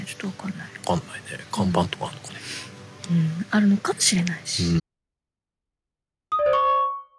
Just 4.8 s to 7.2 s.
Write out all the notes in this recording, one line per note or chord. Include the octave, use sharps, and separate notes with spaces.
D#6
D5
C5
C#6